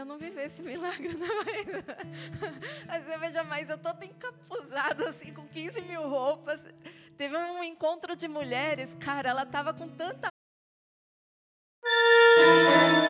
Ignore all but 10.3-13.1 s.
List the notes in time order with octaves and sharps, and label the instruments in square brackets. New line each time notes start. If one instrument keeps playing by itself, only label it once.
[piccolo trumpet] A#4 [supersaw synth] A6
[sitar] E3 E4
E3 C#4 D#4